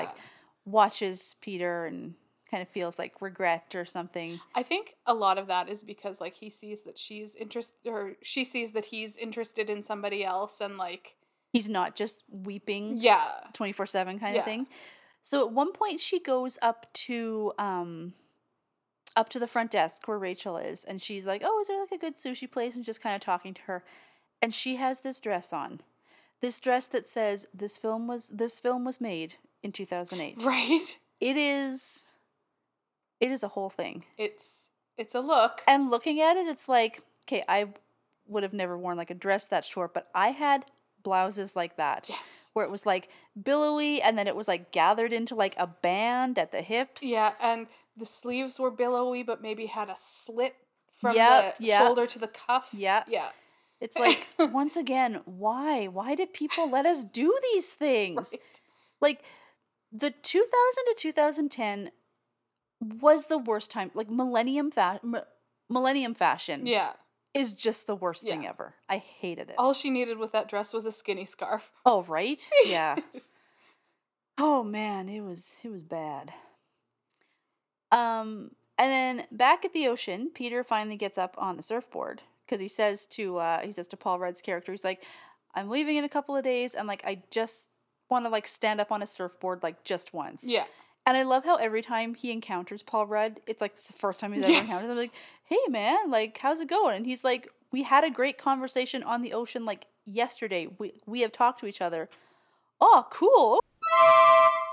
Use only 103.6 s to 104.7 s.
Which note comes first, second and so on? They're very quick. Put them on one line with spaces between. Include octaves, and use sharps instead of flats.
E6 E5 C6 D6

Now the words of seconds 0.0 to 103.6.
like watches Peter and kind of feels like regret or something. I think a lot of that is because like he sees that she's interested, or she sees that he's interested in somebody else, and like He's not just weeping. yeah, 24 7 kind Yeah. of thing. So at one point she goes up to um up to the front desk where Rachel is and she's like, "Oh, is there like a good sushi place?" and just kind of talking to her. And she has this dress on. This dress that says this film was this film was made in 2008. right. It is it is a whole thing. It's it's a look. And looking at it it's like, okay, I would have never worn like a dress that short, but I had blouses like that Yes. where it was like billowy and then it was like gathered into like a band at the hips. Yeah, and the sleeves were billowy, but maybe had a slit from Yep, the yep. shoulder to the cuff. Yeah. yeah. It's like once again, why? Why did people let us do these things? Right. Like the 2000 to 2010 was the worst time. Like millennium fa- m- millennium fashion Yeah. Is just the worst thing ever. I hated it. All she needed with that dress was a skinny scarf. Oh, right? Yeah. oh man, it was it was bad. Um and then back at the ocean, Peter finally gets up on the surfboard because he says to uh he says to Paul Rudd's character, he's like, I'm leaving in a couple of days and like I just want to like stand up on a surfboard like just once. Yeah. And I love how every time he encounters Paul Rudd, it's like the first time he's ever Yes. encountered him. I'm like, hey man, like how's it going? And he's like, we had a great conversation on the ocean like yesterday. We we have talked to each other. Oh, cool.